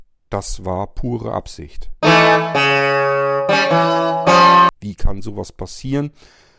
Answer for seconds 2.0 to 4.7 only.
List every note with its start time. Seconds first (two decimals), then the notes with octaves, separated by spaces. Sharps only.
2.03 E3 A3 D#4
2.55 C#3
3.49 G3 C#4
3.71 E3
4.27 F3 G3 C#4